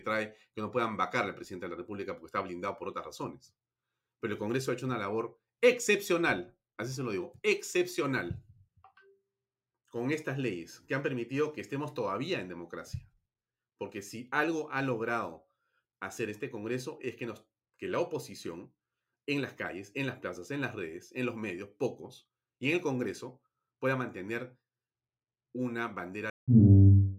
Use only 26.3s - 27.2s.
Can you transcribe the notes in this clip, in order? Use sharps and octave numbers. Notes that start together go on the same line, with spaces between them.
B2
A2
G2